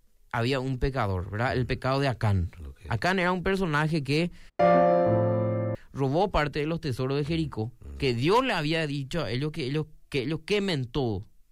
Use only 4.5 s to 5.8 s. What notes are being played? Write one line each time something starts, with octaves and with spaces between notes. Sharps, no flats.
F3 D5 F5
C4
E4
A2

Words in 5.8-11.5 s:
robó parte de los tesoros de Jericó, que Dios le había dicho a ellos que ellos, que ellos quemen todo,